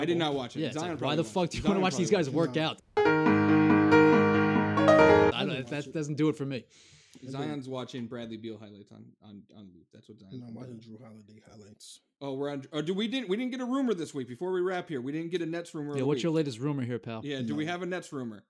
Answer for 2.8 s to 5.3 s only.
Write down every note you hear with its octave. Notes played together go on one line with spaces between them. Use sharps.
G#4
D#3 A#4
G#2
D#3
G#2
D#3 A#4
G#2
D#3
G#2
D#3 C#5
D#5
F2 A#4
G#4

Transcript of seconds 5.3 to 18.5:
I don't, that doesn't do it for me. Zion's watching Bradley Beal highlights on on on loop. That's what Zion's. No, I'm watching Jrue Holiday highlights. Oh, we're on. Oh, do we didn't we didn't get a rumor this week before we wrap here? We didn't get a Nets rumor. Yeah, what's your latest rumor here, pal? Yeah, do no. we have a Nets rumor?